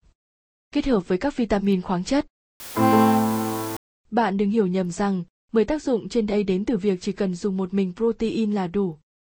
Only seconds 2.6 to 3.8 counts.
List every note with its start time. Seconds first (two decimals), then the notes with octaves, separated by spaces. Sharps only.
2.76 A2 C4
2.92 A3